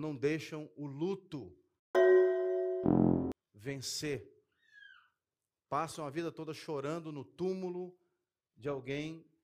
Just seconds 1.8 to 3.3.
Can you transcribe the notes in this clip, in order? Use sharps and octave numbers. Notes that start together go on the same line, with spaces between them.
F#4 C#5 E5
F1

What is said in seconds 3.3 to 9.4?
vencer. Passam a vida toda chorando no túmulo de alguém